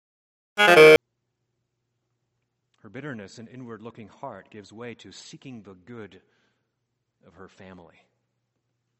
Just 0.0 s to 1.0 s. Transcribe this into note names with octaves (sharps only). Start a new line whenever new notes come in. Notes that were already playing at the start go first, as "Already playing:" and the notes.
G#3
F3
D#3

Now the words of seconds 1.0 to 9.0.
Her bitterness and inward looking heart gives way to seeking the good of her family.